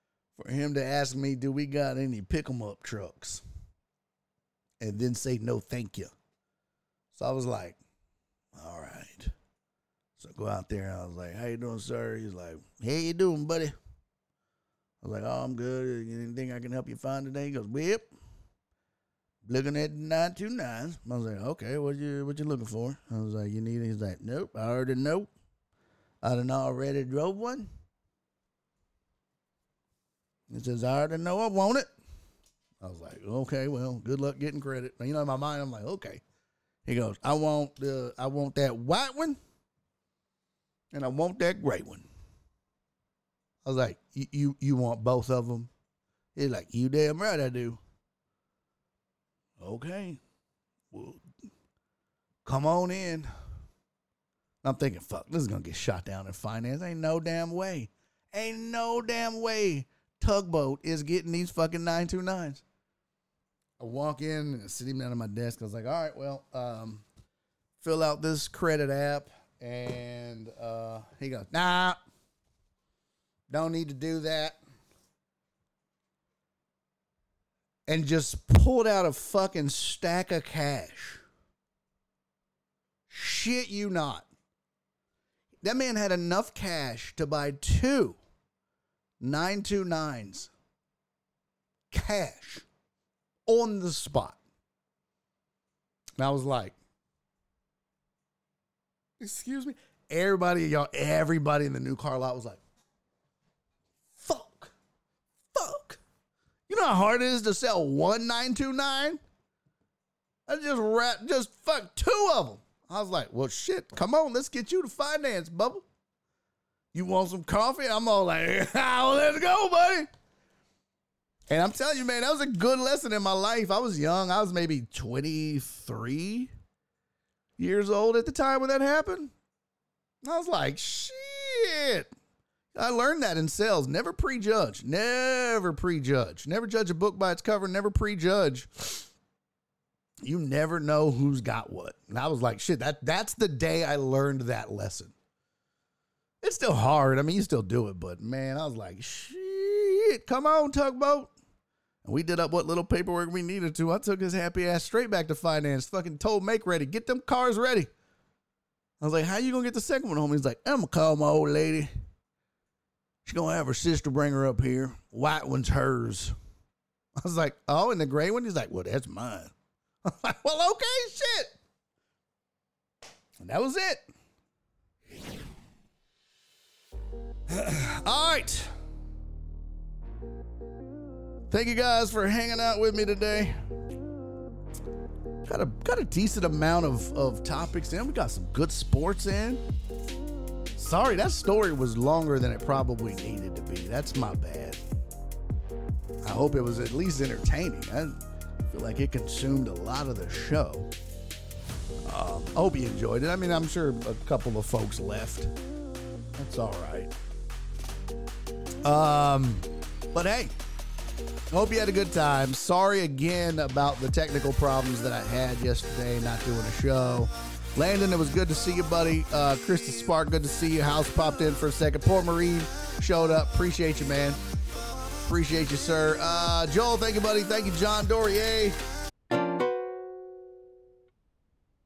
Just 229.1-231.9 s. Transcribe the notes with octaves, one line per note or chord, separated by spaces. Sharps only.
F3 A#3 C#4 D4 F4
F#4 B4 C5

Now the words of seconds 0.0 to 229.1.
for him to ask me, do we got any pick 'em up trucks? And then say no thank you. So I was like, all right. So I go out there and I was like, how you doing, sir? He's like, how you doing, buddy? I was like, oh, I'm good. Anything I can help you find today? He goes, yep. Looking at 929s. I was like, okay, what you what you looking for? I was like, you need? He's like, nope, I already know. I done already drove one. He says, I already know I want it. I was like, okay, well, good luck getting credit. You know, in my mind, I'm like, okay. He goes, I want the I want that white one and I want that gray one. I was like, you, you want both of them? He's like, you damn right I do. Okay. Well, come on in. I'm thinking, fuck, this is to get shot down in finance. Ain't no damn way. Ain't no damn way Tugboat is getting these fucking 929s. I walk in and sitting down at my desk. I was like, all right, well, um, fill out this credit app. And uh, he goes, nah, don't need to do that. And just pulled out a fucking stack of cash. Shit you not. That man had enough cash to buy two 929s cash on the spot. And I was like, excuse me. Everybody, y'all, everybody in the new car lot was like, fuck, fuck. You know how hard it is to sell one 929? I just rat, just fuck two of them. I was like, well, shit, come on, let's get you to finance, bubble. You want some coffee? I'm all like, oh, let's go, buddy. And I'm telling you, man, that was a good lesson in my life. I was young. I was maybe 23 years old at the time when that happened. I was like, shit. I learned that in sales. Never prejudge. Never prejudge. Never judge a book by its cover. Never prejudge. You never know who's got what. And I was like, shit, that that's the day I learned that lesson. It's still hard. I mean, you still do it, but man, I was like, shit, come on, tugboat. And we did up what little paperwork we needed to. I took his happy ass straight back to finance. Fucking told make ready. Get them cars ready. I was like, how you gonna get the second one home? He's like, I'm gonna call my old lady. She's gonna have her sister bring her up here. White one's hers. I was like, oh, and the gray one? He's like, well, that's mine. I'm like, well, okay, shit. And that was it. All right. Thank you guys for hanging out with me today. got a got a decent amount of of topics in. We got some good sports in. Sorry, that story was longer than it probably needed to be. That's my bad. I hope it was at least entertaining. I feel like it consumed a lot of the show. Um, I hope you enjoyed it. I mean, I'm sure a couple of folks left. That's all right. Um, but hey, hope you had a good time. Sorry again about the technical problems that I had yesterday, not doing a show. Landon, it was good to see you, buddy. Uh, Krista Spark, good to see you. House popped in for a second. Poor Marine showed up. Appreciate you, man. Appreciate you, sir. Uh, Joel, thank you, buddy. Thank you, John Dorier.